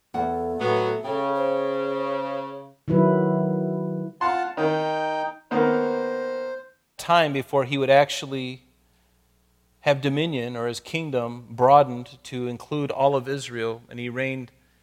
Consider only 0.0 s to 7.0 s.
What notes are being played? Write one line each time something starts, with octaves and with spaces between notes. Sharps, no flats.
E2 A4 F#5
A2 F#3 B3
C#3 G5
C5
D#3 F#3 E4 B4
F4 F#5 A5 C6
D#3 D#4 G5
D#3 A#3 B3 C5